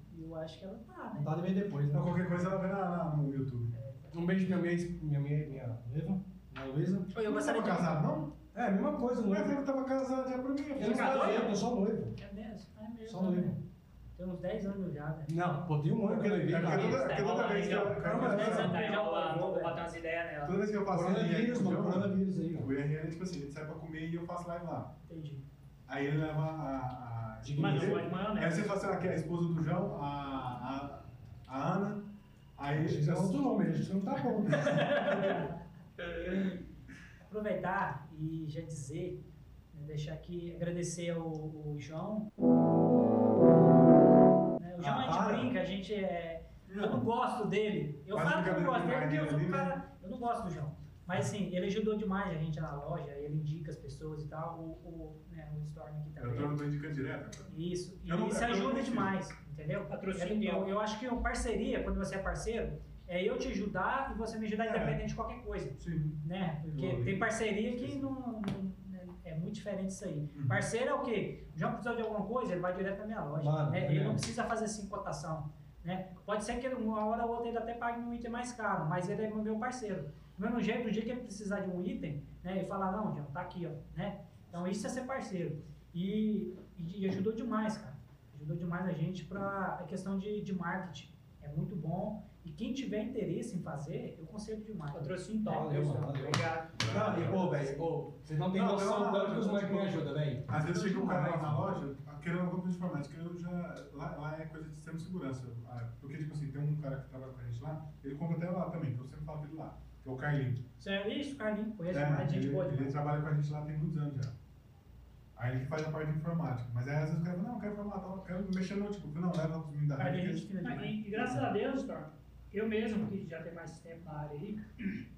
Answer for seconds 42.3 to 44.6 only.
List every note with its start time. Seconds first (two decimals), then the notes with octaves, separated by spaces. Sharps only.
42.39 A2 E3 G3 B3
42.88 A2 G3 B3
43.36 D2 C3 E3 B3 F#4
43.83 D3 F#3 B3 E4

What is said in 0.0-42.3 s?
eu acho que ela tá, né? Não tá de ver depois, né? qualquer coisa ela vê na, na- no YouTube. Um beijo pra minha minha, minha, minha, minha noiva, minha Luísa. Eu Não gostaria tava de. casado, não? É, a mesma coisa, Mas noiva. ele tava casado já pra mim. Eu não casei, eu sou noivo. É mesmo? É mesmo. Só noivo. Tem uns 10 anos já, né? Não, pô, tem um ano que eu levei, porque toda- vez que eu- calma, dez calma. anos, calma. já rolando, vou botar umas ideias nela. Toda vez que eu faço Coronavírus, mano, coronavírus aí. O IRL é tipo assim, a gente sai pra comer e eu faço live lá. Entendi. Aí ele leva a. a De Mas Sim. não pode maionese. Aí você fala assim, aqui é a esposa do João, a, a, a Ana. Aí Esse já é outro nome, a gente não tá bom. Aproveitar e já dizer, né, deixar aqui, agradecer ao, ao João.